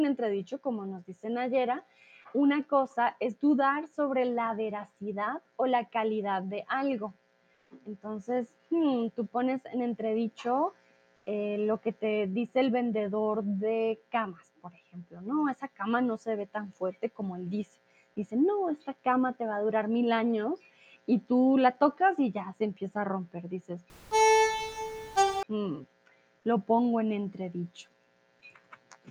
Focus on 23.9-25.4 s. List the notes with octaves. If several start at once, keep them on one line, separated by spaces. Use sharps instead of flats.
A4
G4